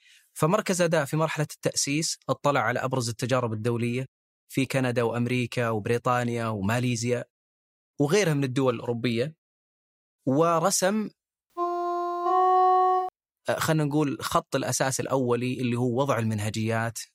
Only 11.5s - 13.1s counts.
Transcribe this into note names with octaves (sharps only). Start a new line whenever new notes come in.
F4
F#4